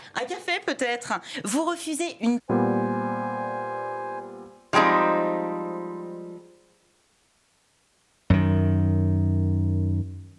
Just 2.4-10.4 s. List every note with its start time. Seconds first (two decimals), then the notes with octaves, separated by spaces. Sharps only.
2.49 A#2 G3 B3 C5 G#5
4.73 F3 G3 G#3 C4 D#4
8.30 F#2 D#3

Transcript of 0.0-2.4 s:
Un café peut-être. Vous refusez une